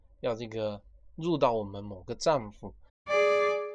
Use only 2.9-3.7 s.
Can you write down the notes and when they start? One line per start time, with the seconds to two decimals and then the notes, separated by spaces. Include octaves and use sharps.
3.08 G#4 D5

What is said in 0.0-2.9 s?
要这个入到我们某个脏腑，